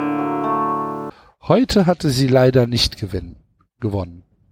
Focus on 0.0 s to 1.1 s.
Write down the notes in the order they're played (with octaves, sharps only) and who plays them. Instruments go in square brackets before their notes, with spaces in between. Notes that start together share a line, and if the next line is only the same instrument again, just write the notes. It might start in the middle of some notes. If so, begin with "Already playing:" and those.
Already playing: [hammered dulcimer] A2 A#3 [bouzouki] D3
[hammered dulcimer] F#3
A3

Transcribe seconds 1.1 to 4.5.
Heute hatte sie leider nicht gewinnen, gewonnen.